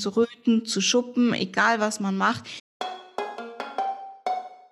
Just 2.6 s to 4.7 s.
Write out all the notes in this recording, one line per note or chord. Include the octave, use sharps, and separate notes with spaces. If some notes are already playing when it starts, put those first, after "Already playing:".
F#4
G#4
A#3
C#4
G5
F#5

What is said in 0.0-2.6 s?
zu röten, zu schuppen, egal was man macht,